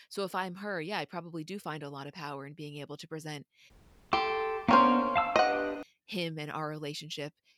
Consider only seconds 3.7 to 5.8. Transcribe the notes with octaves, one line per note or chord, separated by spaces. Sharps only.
G4 A4 C6
A#3 B3 C#4 D4 C5 F6
F5 A5 E6
D4 G4 B4 D#5 F#5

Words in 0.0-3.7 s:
So if I'm her, yeah, I probably do find a lot of power in being able to present